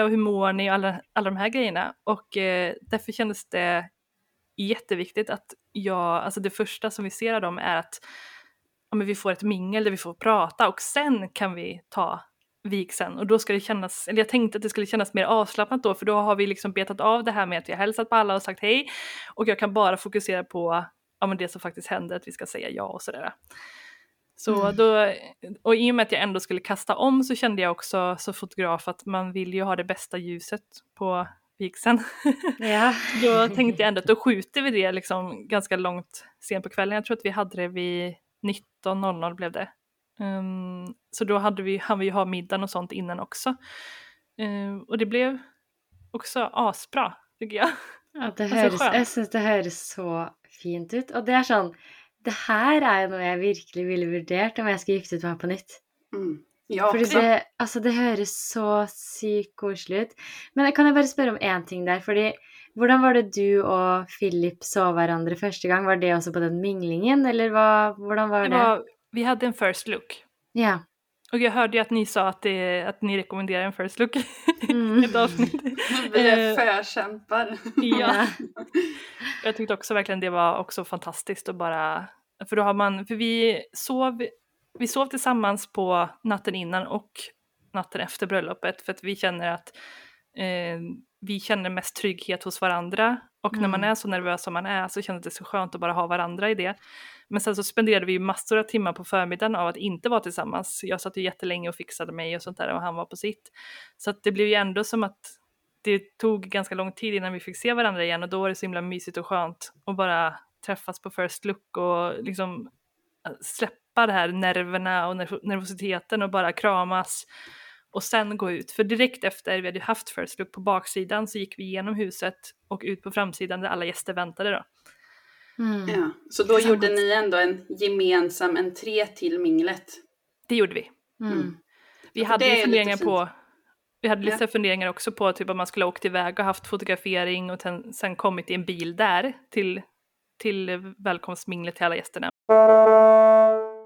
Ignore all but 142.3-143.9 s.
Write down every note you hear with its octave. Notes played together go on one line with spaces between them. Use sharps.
A3
A3
A3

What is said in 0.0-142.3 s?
Och hur mår ni? Och alla, alla de här grejerna. Och eh, därför kändes det jätteviktigt att jag, alltså det första som vi ser av dem är att ja, men vi får ett mingel där vi får prata. Och sen kan vi ta vigseln och då ska det kännas, eller jag tänkte att det skulle kännas mer avslappnat då för då har vi liksom betat av det här med att vi har hälsat på alla och sagt hej. Och jag kan bara fokusera på ja, men det som faktiskt händer, att vi ska säga ja och sådär. Så Mm. då, och i och med att jag ändå skulle kasta om så kände jag också som fotograf att man vill ju ha det bästa ljuset på vigseln. Ja. då tänkte jag ändå att då skjuter vi det liksom ganska långt sent på kvällen. Jag tror att vi hade det vid 19.00 blev det. Um, så då hade vi, hann vi ju ha middagen och sånt innan också. Um, och det blev också asbra, tycker jag. Ja, det Altså, høres, jeg syns det høres så fint ut. Og det er sånn Det her er noe jeg virkelig ville vurdert om jeg skulle giftet meg på nytt. Mm. Ja, Fordi det, altså, det høres så sykt koselig ut. Men kan jeg bare spørre om én ting der? Fordi hvordan var det du og Philip så hverandre første gang? Var det også på den minglingen, eller hva, hvordan var Det det? var, vi hade en first look. Ja. Och jag hörde ju att ni sa att, det, att ni rekommenderar en first look Mm. ett avsnitt. Vi är Eh, förkämpar. Ja. Jag tyckte också verkligen det var också fantastiskt att bara, för då har man, för vi sov, vi sov tillsammans på natten innan och natten efter bröllopet för att vi känner att eh, vi känner mest trygghet hos varandra och när man Mm. är så nervös som man är så känns det så skönt att bara ha varandra i det. Men sen så spenderade vi massor av timmar på förmiddagen av att inte vara tillsammans. Jag satt ju jättelänge och fixade mig och sånt där och han var på sitt. Så det blev ju ändå som att det tog ganska lång tid innan vi fick se varandra igen och då var det så himla mysigt och skönt att bara träffas på first look och liksom äh, släppa det här nerverna och nerv- nervositeten och bara kramas och sen gå ut. För direkt efter vi hade haft first look på baksidan så gick vi igenom huset och ut på framsidan där alla gäster väntade då. Mm. Ja. Så då gjorde ni ändå en gemensam entré till minglet. Det gjorde vi. Mm. Vi Ja, hade ju funderingar på vi hade Ja. lite funderingar också på typ att man skulle ha åkt iväg och haft fotografering och sen, sen kommit i en bil där till, till välkomstminglet till alla gästerna.